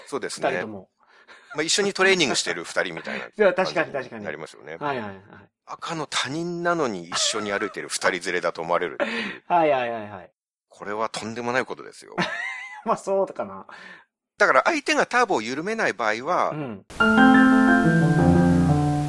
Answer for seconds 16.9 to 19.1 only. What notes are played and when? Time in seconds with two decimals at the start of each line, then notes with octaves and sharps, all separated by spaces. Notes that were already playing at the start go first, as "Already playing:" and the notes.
17.00 A3 F6
17.17 C4 G6
17.34 C4 A6
17.51 A3
17.67 F4 G6
17.84 E3
18.01 D3
18.18 F2
18.35 F2
18.51 D3
18.69 D3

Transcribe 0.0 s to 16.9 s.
そうですね二人と。も。まあ、一緒にトレーニングしてる二人みたいな。いや確かに確かになりますよね。はいはいはい。赤の他人なのに一緒に歩いてる二人連れだと思われる。はいはいはいはい。これはとんでもないことですよ。まあそうかな。だから相手がターボを緩めない場合は、うん。